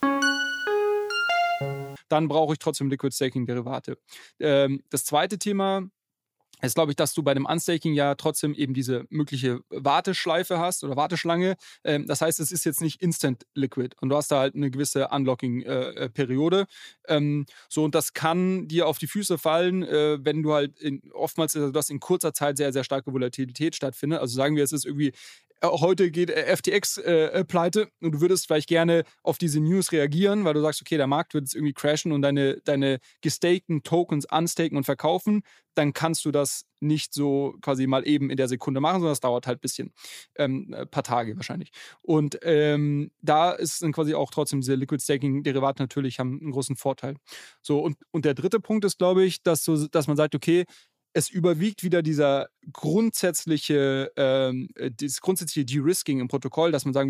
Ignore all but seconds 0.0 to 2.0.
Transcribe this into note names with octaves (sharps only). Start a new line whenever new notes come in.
C#4
F#6
G#4
F6
F5
C#3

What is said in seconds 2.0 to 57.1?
Dann brauche ich trotzdem Liquid Staking-Derivate. Ähm, das zweite Thema ist, glaube ich, dass du bei dem Unstaking ja trotzdem eben diese mögliche Warteschleife hast oder Warteschlange. Ähm, das heißt, es ist jetzt nicht Instant Liquid und du hast da halt eine gewisse Unlocking-Periode. Äh, ähm, so, und das kann dir auf die Füße fallen, äh, wenn du halt in, oftmals, also das in kurzer Zeit sehr, sehr starke Volatilität stattfindet. Also sagen wir, es ist irgendwie äh, heute geht äh, FTX äh, äh, pleite und du würdest vielleicht gerne auf diese News reagieren, weil du sagst, okay, der Markt wird jetzt irgendwie crashen und deine, deine gestakten Tokens unstaken und verkaufen, dann kannst du das nicht so quasi mal eben in der Sekunde machen, sondern das dauert halt ein bisschen, ähm, ein paar Tage wahrscheinlich. Und ähm, da ist dann quasi auch trotzdem diese Liquid Staking Derivate natürlich haben einen großen Vorteil. So und, und der dritte Punkt ist, glaube ich, dass so, dass man sagt, okay, es überwiegt wieder dieser grundsätzliche, ähm, äh, dieses grundsätzliche De-Risking im Protokoll, dass man sagen